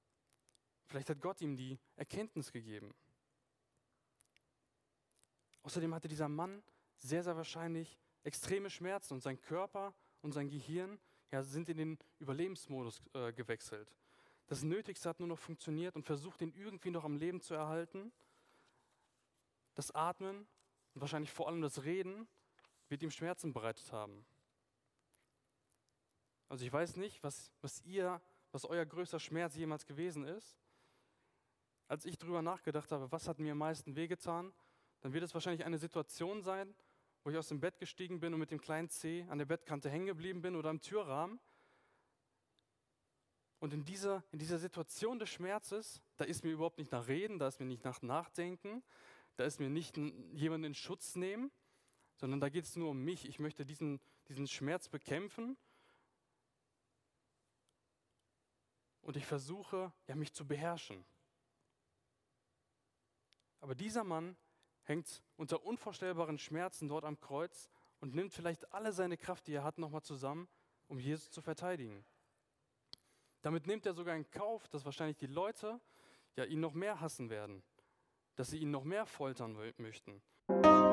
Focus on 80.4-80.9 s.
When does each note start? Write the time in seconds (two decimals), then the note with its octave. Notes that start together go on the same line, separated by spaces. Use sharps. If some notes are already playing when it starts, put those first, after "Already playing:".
80.49 G3 C4 F4
80.64 D#4